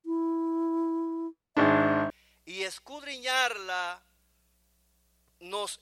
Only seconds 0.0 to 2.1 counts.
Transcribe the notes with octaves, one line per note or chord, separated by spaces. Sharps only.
E4
G#1 G#3 D4 E5